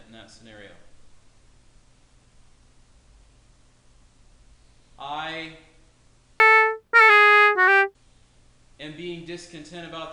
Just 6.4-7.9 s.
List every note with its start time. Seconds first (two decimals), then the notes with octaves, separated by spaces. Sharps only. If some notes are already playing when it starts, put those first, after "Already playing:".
Already playing: A4
6.94 A#4
7.02 A4
7.09 G#4
7.57 F#4
7.68 G4